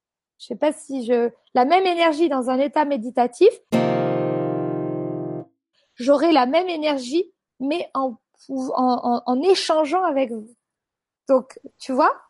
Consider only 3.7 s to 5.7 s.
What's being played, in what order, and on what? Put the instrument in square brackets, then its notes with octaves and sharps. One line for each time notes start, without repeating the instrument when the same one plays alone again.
[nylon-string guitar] C3 D#3 F3 A#3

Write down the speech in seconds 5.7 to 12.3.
j'aurai la même énergie, mais en, en, en, échangeant avec vous. Donc, tu vois,